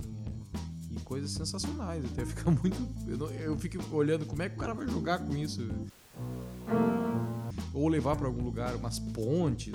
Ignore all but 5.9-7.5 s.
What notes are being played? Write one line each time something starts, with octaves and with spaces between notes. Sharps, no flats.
B1
F1 C2 A3 A#3
A#2